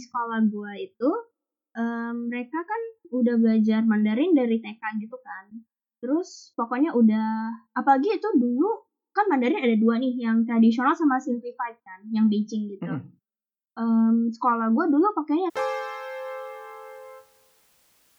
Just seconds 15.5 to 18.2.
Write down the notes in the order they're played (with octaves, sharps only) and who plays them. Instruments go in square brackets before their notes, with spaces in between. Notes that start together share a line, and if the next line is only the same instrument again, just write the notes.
[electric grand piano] A4 C5 G#5 D6